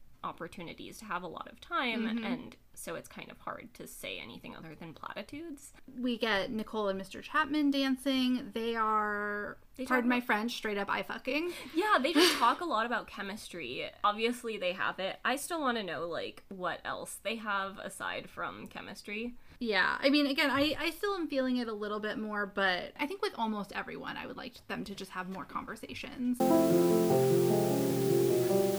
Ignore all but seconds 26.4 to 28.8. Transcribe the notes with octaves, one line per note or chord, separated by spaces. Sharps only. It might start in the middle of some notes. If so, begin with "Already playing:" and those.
Already playing: F3 A3 C4
E4
F3
A3
C3
F3
G#3
C#4
C3
F3
B2
G3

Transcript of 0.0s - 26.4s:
opportunities to have a lot of time, Mm-hmm. and so it's kind of hard to say anything other than platitudes. we get Nicole and Mr. Chapman dancing. They are, They pardon my French, straight up eye fucking. Yeah, they just talk a lot about chemistry. Obviously, they have it. I still want to know, like, what else they have aside from chemistry. Yeah, I mean, again, I, I still am feeling it a little bit more, but I think with almost everyone, I would like them to just have more conversations.